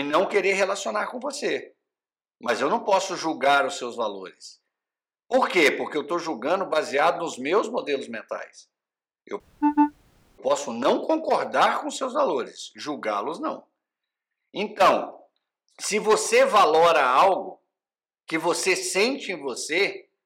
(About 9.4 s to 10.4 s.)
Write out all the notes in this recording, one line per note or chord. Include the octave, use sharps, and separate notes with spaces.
D4
D4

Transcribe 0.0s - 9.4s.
não querer relacionar com você. Mas eu não posso julgar os seus valores. Por quê? Porque eu estou julgando baseado nos meus modelos mentais. Eu